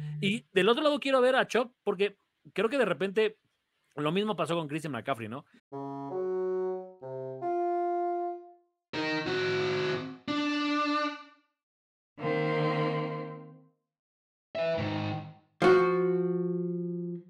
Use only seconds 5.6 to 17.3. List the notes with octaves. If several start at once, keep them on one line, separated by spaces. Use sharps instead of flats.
C#3
F#3
C3
F4
D#4 A#4
C4 F#4
D4
D#3 A#3 C4
B4 E5
G#2 D#3
F3 F#4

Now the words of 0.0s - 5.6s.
Y del otro lado quiero ver a Chop porque creo que de repente lo mismo pasó con Christian McCaffrey, ¿no?